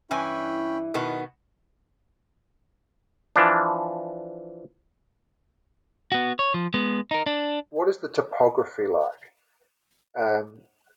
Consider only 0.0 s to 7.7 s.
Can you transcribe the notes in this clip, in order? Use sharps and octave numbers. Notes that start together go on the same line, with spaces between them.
G2 E3 C#4 E4 G5 G#5 B5
B2 D#3 B3 D#6
E3 F3 D4
B3 F#4
C#5
F3
G#3 B3
D#4 A#4
D4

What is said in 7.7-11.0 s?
What is the topography like? Um,